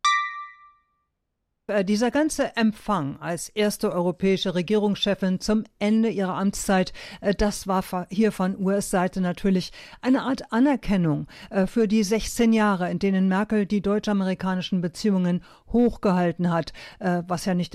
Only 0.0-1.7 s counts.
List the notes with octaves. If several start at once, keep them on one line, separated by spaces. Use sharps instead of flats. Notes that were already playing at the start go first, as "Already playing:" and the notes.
D6 A#6 B6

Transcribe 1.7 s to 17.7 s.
Äh, dieser ganze Empfang als erste europäische Regierungschefin zum Ende ihrer Amtszeit, äh, das war hier von US-Seite natürlich eine Art Anerkennung für die 16 Jahre, in denen Merkel die deutsch-amerikanischen Beziehungen hochgehalten hat, was ja nicht